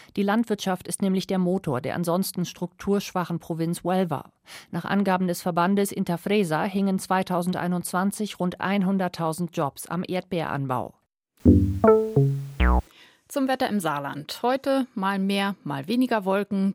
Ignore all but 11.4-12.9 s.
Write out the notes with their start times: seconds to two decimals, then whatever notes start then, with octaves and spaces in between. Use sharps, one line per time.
11.45 E2 G2 A#2
11.84 A3 A4
12.16 C#3
12.60 B1